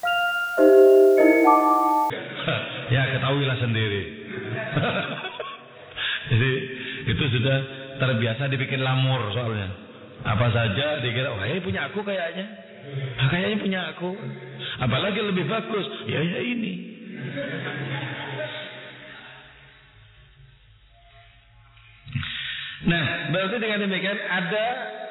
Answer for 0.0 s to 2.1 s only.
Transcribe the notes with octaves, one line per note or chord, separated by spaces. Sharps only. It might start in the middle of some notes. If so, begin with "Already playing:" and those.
F5 F6 F7
D#4 G4 C5 D#5 E5
D#4 E4 A#4 D#5 C#7
F#5 A5 D6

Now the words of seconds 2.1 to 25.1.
ya ketahuilah sendiri. Jadi itu sudah terbiasa dibikin lamur soalnya. Apa saja dikira, oh ini punya aku kayaknya. Ah, kayaknya punya aku. Apalagi lebih bagus, ya ya ini. Nah, berarti dengan demikian ada